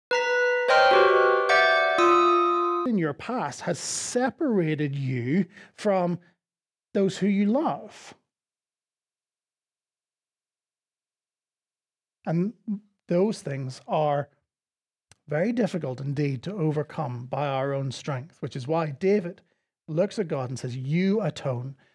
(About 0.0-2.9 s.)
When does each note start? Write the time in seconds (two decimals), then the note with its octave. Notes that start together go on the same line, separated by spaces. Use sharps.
0.11 B4 A#5 B6
0.68 C5 C#5 D#5 G5 C6 F6
0.91 F#4 G4 B4
1.49 D5 E5 F#5 D6 G6
1.98 F4 D#6 E6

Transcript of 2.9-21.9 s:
in your past has separated you from those who you love. And those things are very difficult indeed to overcome by our own strength, which is why David looks at God and says, You atone,